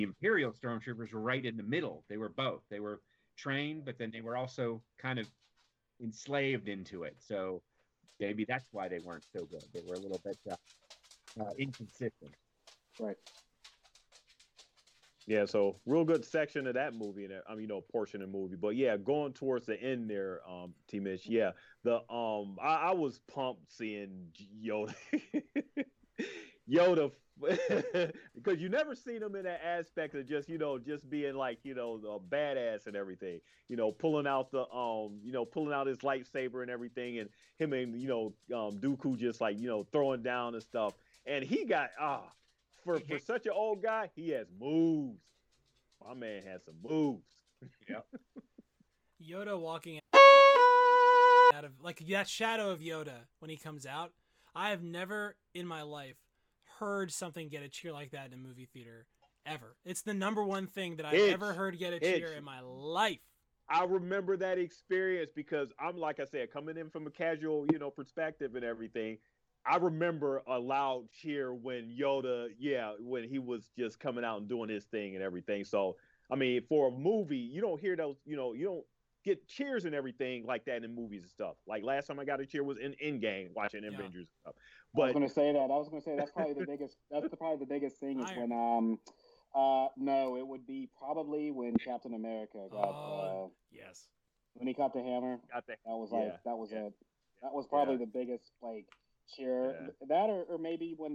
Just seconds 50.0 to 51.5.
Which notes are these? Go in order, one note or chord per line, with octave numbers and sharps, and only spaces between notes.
C#5
B4